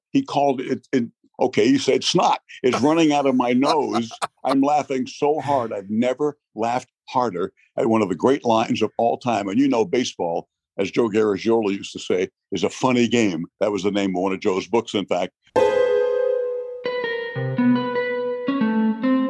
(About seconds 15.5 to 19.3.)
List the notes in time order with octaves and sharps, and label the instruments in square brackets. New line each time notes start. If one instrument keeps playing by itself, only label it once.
[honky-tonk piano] G#4 C5 [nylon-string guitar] B4 A5
[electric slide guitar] B4
A#4
C3
B3
B4
B4
C#4
A3
C4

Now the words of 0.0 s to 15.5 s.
He called it. it okay, he said snot is running out of my nose. I'm laughing so hard. I've never laughed harder at one of the great lines of all time. And you know, baseball, as Joe Garagiola used to say, is a funny game. That was the name of one of Joe's books, in fact.